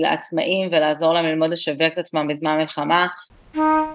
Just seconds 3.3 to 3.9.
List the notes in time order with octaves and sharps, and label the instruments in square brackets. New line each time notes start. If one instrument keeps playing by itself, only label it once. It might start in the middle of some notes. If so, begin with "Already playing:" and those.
[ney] D#4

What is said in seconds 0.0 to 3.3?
לעצמאים, ולעזור להם ללמוד לשווק את עצמם בזמן מלחמה,